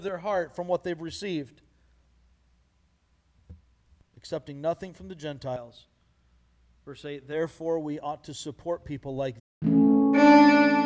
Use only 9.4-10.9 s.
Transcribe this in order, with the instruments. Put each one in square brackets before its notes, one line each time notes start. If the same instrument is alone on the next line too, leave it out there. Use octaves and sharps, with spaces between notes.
[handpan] E3 A3 C#4
[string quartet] D4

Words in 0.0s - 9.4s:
their heart from what they've received. Accepting nothing from the Gentiles. Verse 8 Therefore, we ought to support people like